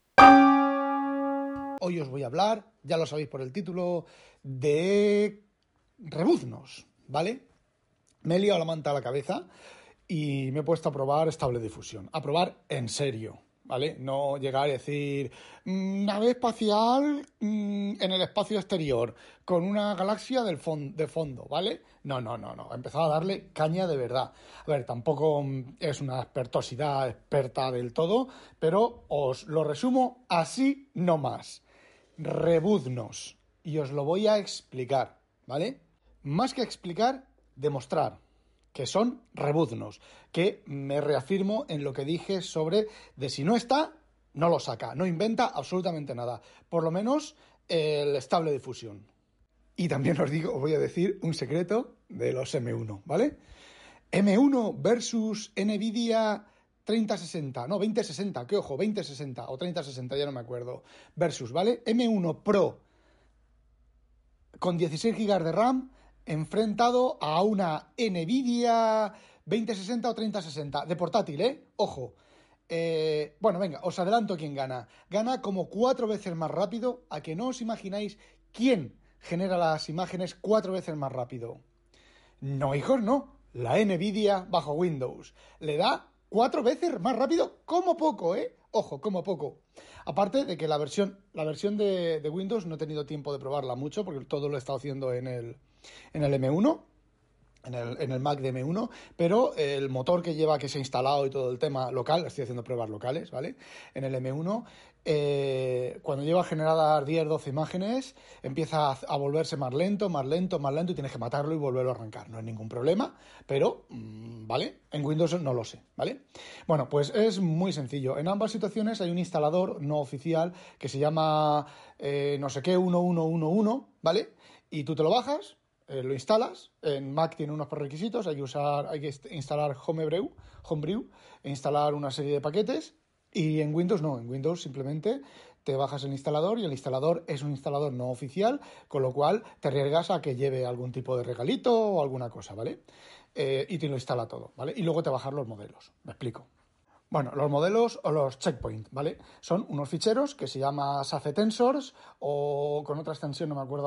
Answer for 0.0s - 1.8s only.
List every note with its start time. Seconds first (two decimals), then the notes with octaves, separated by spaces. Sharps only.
0.18 C#4 G5 D6